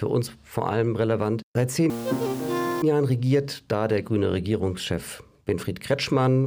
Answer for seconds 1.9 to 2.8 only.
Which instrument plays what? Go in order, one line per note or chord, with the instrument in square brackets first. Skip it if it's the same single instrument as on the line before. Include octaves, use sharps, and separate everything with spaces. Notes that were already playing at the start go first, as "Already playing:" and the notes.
Already playing: [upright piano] A#2
[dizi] C5
[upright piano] C3
[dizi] A#4
G4
[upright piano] D#3
[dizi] F4
[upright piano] F3